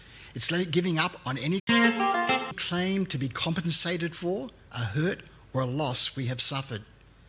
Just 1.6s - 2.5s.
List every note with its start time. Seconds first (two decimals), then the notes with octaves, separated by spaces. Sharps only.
1.69 A#3 C5
1.84 A4
2.00 G4
2.14 F4
2.29 C4 A4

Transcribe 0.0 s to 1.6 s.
It's giving up on any